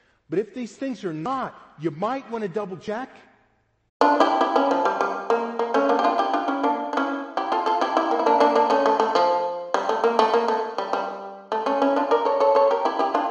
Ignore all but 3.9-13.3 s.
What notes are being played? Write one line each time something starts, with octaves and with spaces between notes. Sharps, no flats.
D4 F4
E4 G4
E4 G4
C#4 E4
F3
G3
G3
A#3
A#3
A3 C#4
A#3 D4
G4
D4 F4
E4 G4
D4 F4
C#4 E4
A#3 D4
D4
C#4 E4
E4 G4
F4 A4
F4 A4
E4 G4
E4 G4
A#3
E4
A#3 D4
A#3 D4
A#3 D4
A3 C#4
A3
A3
F3
G3
A3
A#3
A3
A#3
A3
G3
G3
A3
A3 C#4
C#4 E4
D4 F4
A#4 D5
A4 C#5
A4 C#5
A4 C#5
G4 A#4
E4 G4
E4 G4
D4 F4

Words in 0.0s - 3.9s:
But if these things are not, you might want to double check